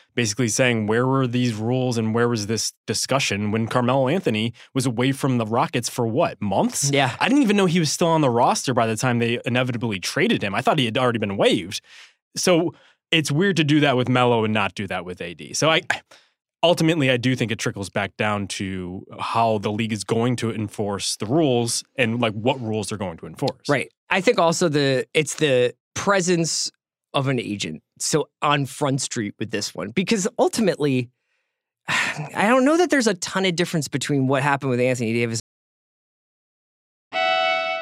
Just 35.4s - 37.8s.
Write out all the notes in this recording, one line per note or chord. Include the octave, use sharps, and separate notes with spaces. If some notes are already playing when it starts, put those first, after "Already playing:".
E5 F#5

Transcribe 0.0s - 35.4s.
basically saying, where were these rules and where was this discussion when Carmelo Anthony was away from the Rockets for what, months? Yeah. I didn't even know he was still on the roster by the time they inevitably traded him. I thought he had already been waived. So it's weird to do that with Melo and not do that with AD. So I ultimately I do think it trickles back down to how the league is going to enforce the rules and like what rules they're going to enforce. Right. I think also the it's the presence of an agent. So on Front Street with this one, because ultimately, I don't know that there's a ton of difference between what happened with Anthony Davis